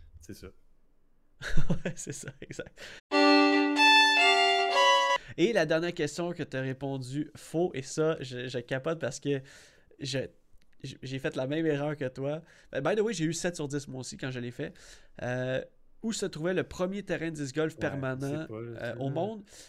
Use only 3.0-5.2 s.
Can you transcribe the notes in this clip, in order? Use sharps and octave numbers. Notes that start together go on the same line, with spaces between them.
D4 G4
A5
G4 F5
C#5 B5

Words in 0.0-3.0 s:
C'est ça. Ouais, c'est ça, exact.